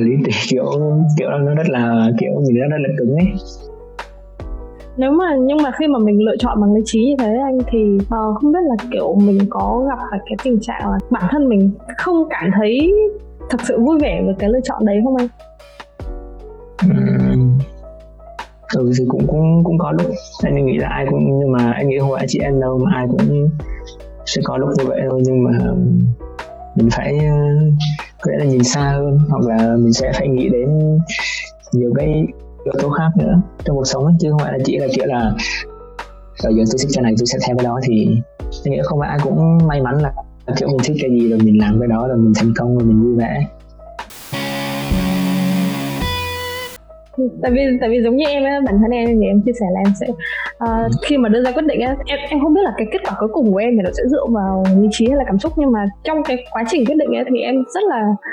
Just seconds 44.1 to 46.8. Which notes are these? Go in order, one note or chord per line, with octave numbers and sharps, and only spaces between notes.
C#2 C#4
F#3
F2 B4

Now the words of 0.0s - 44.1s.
lý trí kiểu kiểu nó rất là kiểu mình rất là cứng ấy nếu mà nhưng mà khi mà mình lựa chọn bằng lý trí như thế anh thì uh, không biết là kiểu mình có gặp phải cái tình trạng là bản thân mình không cảm thấy thật sự vui vẻ với cái lựa chọn đấy không anh? Uhm, ừ thì cũng cũng cũng có lúc anh nghĩ là ai cũng nhưng mà anh nghĩ không phải chị em đâu mà ai cũng sẽ có lúc như vậy thôi nhưng mà mình phải ờ, có lẽ là nhìn xa hơn hoặc là mình sẽ phải nghĩ đến nhiều cái yếu tố khác nữa trong cuộc sống ấy, chứ không phải là chỉ là kiểu là ở giờ tôi thích cái này tôi sẽ theo cái đó. Thì tôi nghĩ không phải ai cũng may mắn là kiểu mình thích cái gì rồi mình làm cái đó rồi mình thành công rồi mình vui vẻ.